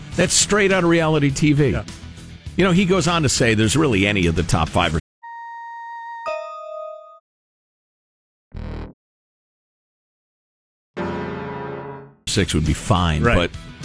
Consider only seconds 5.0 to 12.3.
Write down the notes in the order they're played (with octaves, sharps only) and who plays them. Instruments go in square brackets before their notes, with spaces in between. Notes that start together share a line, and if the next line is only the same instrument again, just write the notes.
[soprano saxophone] A#5
[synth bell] D#5 E5 D#6
[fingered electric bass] D#1
[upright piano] F1 A#1 F2 [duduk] C#3 [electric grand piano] F3 G3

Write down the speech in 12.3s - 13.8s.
six would be fine, Right.